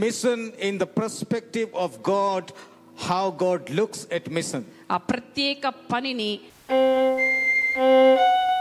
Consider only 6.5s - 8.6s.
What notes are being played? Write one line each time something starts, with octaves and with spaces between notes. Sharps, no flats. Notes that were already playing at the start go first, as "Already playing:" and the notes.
C4
C7
C4
F#5